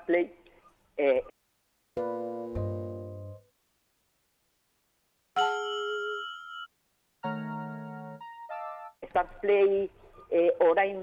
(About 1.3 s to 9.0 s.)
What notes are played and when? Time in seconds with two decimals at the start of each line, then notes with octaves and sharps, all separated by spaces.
1.97 A#2 B4 D5 F5
2.55 G2 C5 D#5 C6
5.36 G#4 F#5 A5 E6 F6 F#7
7.23 D#3 A3 C#5 F#5 A#5 F6
8.21 A#5
8.49 D#5 F5 A5 D6 E6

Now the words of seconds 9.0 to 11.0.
Stars Play eh, orain